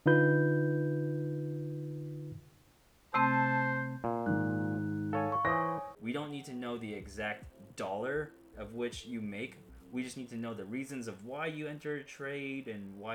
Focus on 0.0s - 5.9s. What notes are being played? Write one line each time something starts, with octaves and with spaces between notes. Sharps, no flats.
D3 D#4 F4 B4 G6
C3 A3 C4 C5 A5
A#2
G#2 D#3 F#6
A4 C#5 F5 G#5
C#6
E3 C5 C#5 G#5 D#6 A#6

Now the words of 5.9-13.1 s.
We don't need to know the exact dollar of which you make. We just need to know the reasons of why you enter a trade and why